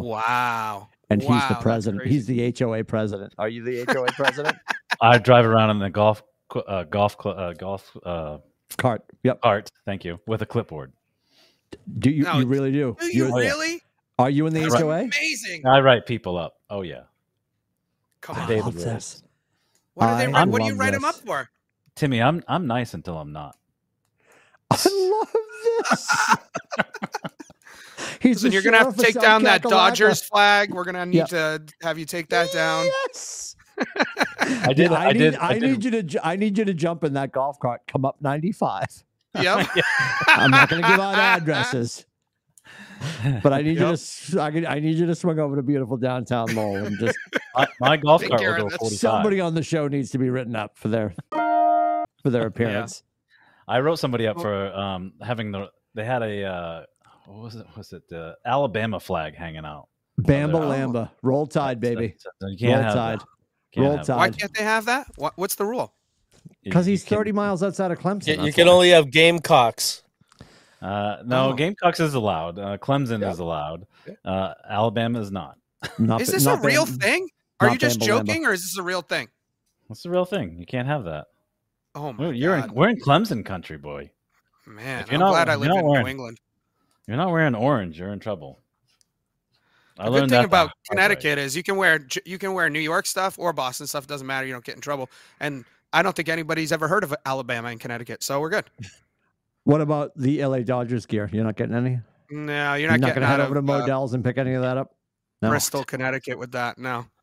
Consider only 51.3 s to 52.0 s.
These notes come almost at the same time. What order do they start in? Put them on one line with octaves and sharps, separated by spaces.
D#5 D#4 F5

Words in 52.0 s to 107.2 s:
for their appearance. I wrote somebody up for um, having the. They had a. Uh, what was it? Was it the Alabama flag hanging out? Bamba Oh. Lamba, roll tide, baby, So- so you can't roll have tide. that. Can't Roll have that. Why can't they have that? What, what's the rule? Because he's can't- 30 miles outside of Clemson. You, you can why. only have Gamecocks. Uh, no, Oh. Gamecocks is allowed. Uh, Clemson Yeah. is allowed. Uh, Alabama is not. Not Is ba- this a not real Bam- thing? Are not you just Bamba Lamba. joking, or is this a real thing? That's the real thing. You can't have that. Oh my We're, you're god, in, we're in Clemson country, boy. man! if you're I'm not- glad I live in not New England. You're not wearing orange. You're in trouble. I The good thing that about hard way. Connecticut is you can wear you can wear New York stuff or Boston stuff. Doesn't matter. You don't get in trouble. And I don't think anybody's ever heard of Alabama and Connecticut, so we're good. What about the LA Dodgers gear? You're not getting any? No, you're You're not, not getting going to head out over of to uh, Modell's and pick any of that up? No. Bristol, Connecticut with that. No,